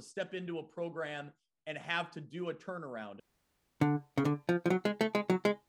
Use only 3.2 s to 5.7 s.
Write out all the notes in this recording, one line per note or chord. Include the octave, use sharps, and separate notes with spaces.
D3
C#3
D3
F3
F3
F#3
G#3
A3
G#3
F#3
G#3